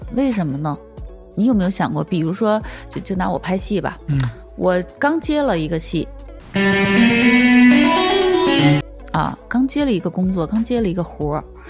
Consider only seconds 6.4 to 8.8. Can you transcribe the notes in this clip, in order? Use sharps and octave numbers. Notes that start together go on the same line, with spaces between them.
G3
G3
G3
A#3
A#3
B3
D4
E4
F#4
G4
F#4
E4
C#4
D3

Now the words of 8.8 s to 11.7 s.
啊，刚接了一个工作，刚接了一个活儿。